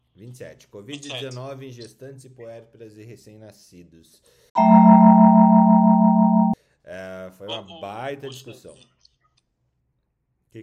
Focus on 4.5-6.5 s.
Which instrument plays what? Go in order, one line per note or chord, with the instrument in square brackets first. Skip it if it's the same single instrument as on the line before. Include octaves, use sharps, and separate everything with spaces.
[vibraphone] F#3 A3 E5 G5 A#5 B5